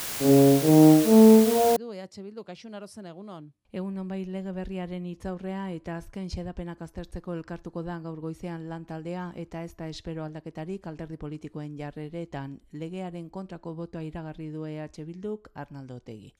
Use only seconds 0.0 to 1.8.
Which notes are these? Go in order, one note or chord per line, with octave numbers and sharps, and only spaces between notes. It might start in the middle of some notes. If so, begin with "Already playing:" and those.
C#3
D#3
A3
A#3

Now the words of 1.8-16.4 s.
du EH Bildu kaixunarozen egunon. Egun bai lege berriaren hitzaurrea eta azken xedapenak aztertzeko elkartuko da gaur goizean lantaldea eta ez da espero aldaketarik alderdi politikoen jarreretan legearen kontrako botoa iragarri du EH Bilduk Arnaldo Otegi.